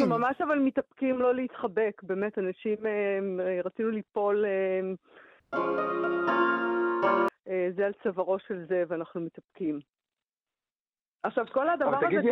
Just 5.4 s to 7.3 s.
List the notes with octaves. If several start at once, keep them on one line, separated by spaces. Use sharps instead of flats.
F3 G#3 C#4 F5
D#5
F5
A#3 C#4 F4 F5
G3 A#3 F4 C#5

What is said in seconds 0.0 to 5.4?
אנחנו ממש אבל מתאפקים לא להתחבק, באמת, אנשים, אה, רצינו ליפול אה,